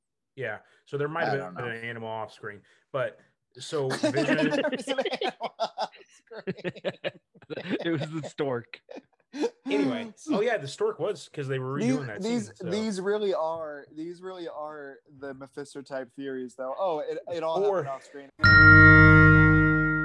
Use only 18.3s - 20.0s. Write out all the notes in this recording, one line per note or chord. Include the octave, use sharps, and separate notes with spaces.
G1 D#3 F6 A#6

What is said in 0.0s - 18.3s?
Yeah, so there might I have don't been know. an animal off screen, but so Vision. There's an animal it was the stork. anyway, oh yeah, the stork was because they were these redoing that these, scene. so- these really are these really are the Mephisto type theories, though. Oh, it, it all Or- happened off screen.